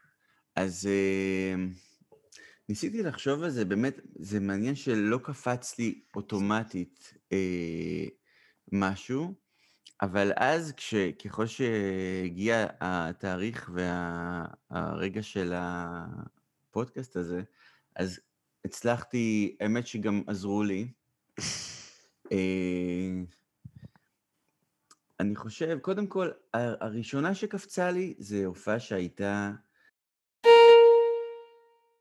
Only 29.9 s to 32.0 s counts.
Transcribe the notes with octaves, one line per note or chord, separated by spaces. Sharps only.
A#4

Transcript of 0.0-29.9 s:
אז אה, ניסיתי לחשוב על זה, באמת, זה מעניין שלא קפץ לי אוטומטית אה, משהו, אבל אז, כש, ככל שהגיע התאריך והרגע של הפודקאסט הזה, אז הצלחתי, האמת שגם עזרו לי. אה, אני חושב, קודם כל, הראשונה שקפצה לי זה הופעה שהייתה